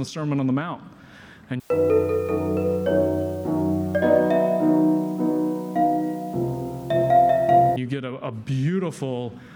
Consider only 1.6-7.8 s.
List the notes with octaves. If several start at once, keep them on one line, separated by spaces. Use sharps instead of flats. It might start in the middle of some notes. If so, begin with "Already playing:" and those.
F#2 D#3 F#3 B4
A4
A4
F#2 D#3 F#3 A4
B4
F#2 D#3 F#3 C#5
F#2 D#3 F#3
D5
D#3 F#3 B3 D#4 D#5
E5
D#3 F#3 B3 D#4
D#3 F#3 B3 D#4
D#3 F#3 B3 D#4 F5
C#2 C3 F3
C#2 C3 F3 E5
F5
E5
C#2 C3 F3 F5